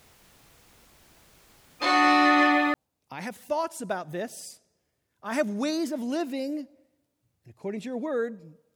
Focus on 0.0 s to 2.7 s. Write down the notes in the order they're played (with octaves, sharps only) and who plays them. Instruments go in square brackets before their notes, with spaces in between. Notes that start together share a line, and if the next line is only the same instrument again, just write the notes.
[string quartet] D4 D#6 [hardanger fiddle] F#4